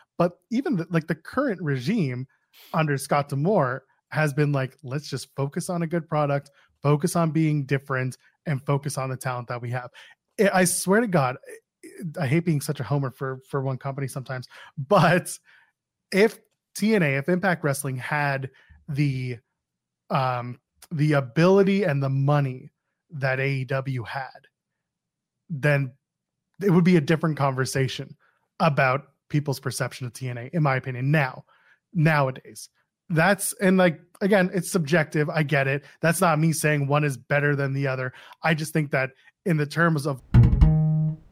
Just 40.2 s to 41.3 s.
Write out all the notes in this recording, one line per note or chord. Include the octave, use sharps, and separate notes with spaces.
A#2
D#3
C#3
D#3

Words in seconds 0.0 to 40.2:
But even the, like the current regime under Scott D'Amore has been like, let's just focus on a good product, focus on being different, and focus on the talent that we have. I I swear to God, I hate being such a homer for for one company sometimes, but if TNA, if Impact Wrestling had the um the ability and the money that AEW had, then it would be a different conversation about people's perception of TNA, in my opinion. Now, nowadays, that's and like again, it's subjective. I get it. That's not me saying one is better than the other. I just think that in the terms of